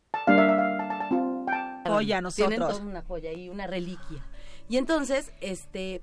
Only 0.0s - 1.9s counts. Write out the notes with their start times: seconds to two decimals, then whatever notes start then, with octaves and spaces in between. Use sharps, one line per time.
0.14 A5
0.27 G3 A#3 D4 F5
0.38 E5
0.49 E5
0.58 F5
0.79 A5
0.90 A5
1.00 A5
1.11 C4 F4
1.48 G5
1.53 A5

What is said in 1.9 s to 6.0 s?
darle- joya Tienen nosotros. toda una joya y una reliquia. Y entonces, este,